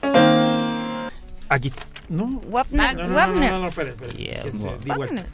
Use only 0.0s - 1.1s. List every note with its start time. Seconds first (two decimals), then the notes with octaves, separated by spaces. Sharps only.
0.03 C#4
0.14 D#3 A#3 C4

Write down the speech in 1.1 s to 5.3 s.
Aquí. ¿No? Wagner. No, no, no, Wagner. no, no, no, espera, espera, que se- di Wagner. vuelta.